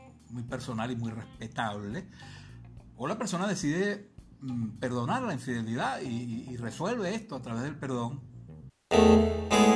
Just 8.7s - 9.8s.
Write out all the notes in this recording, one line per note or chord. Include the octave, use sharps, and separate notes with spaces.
E2 D#3 A3
A2 G#3 B3 E4 G#4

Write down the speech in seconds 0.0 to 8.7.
muy personal y muy respetable. O la persona decide perdonar la infidelidad y, resuelve esto a través del perdón.